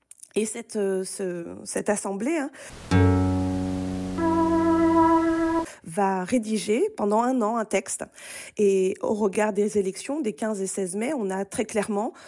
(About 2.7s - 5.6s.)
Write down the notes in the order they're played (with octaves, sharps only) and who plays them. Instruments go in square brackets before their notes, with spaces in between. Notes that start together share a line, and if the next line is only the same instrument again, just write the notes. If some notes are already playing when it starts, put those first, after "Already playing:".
[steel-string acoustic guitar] F#2
[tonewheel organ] E4